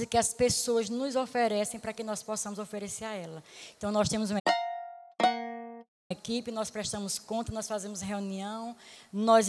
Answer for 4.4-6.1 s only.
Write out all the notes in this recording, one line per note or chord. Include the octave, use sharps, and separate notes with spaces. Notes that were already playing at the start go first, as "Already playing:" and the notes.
F5 F#5 A#5
A#3 F#5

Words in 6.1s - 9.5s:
equipe, nós prestamos conta, nós fazemos reunião, nós